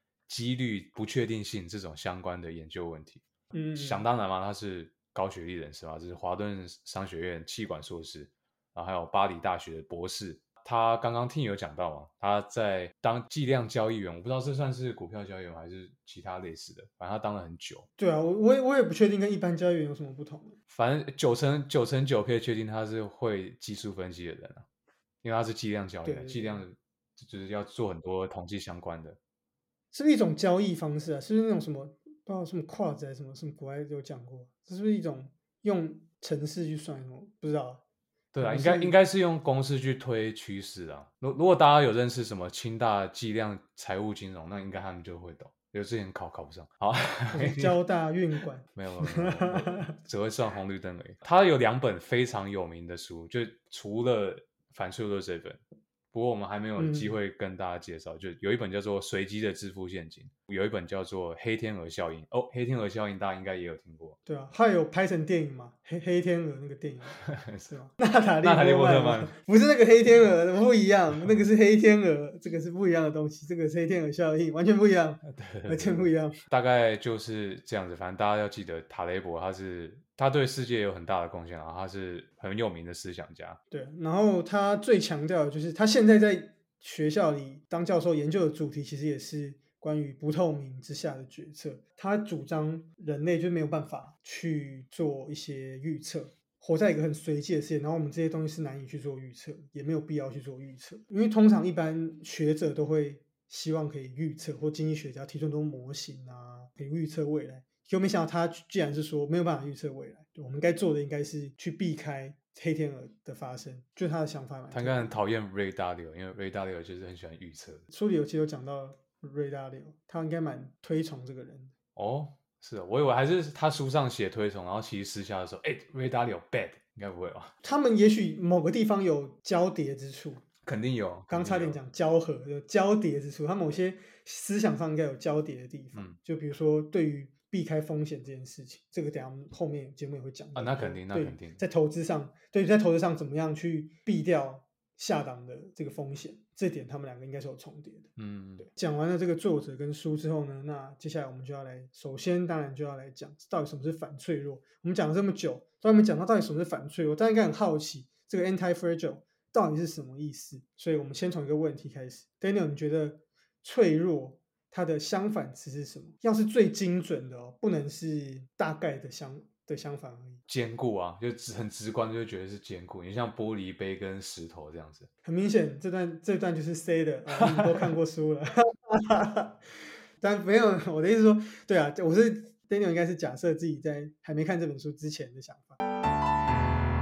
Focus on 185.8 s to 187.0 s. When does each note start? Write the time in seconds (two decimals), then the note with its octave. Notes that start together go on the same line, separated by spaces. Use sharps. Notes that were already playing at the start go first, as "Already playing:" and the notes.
Already playing: G3 B3 G4 A4 G5
186.03 D2 A5
186.22 B5
186.26 A5
186.48 E1 A5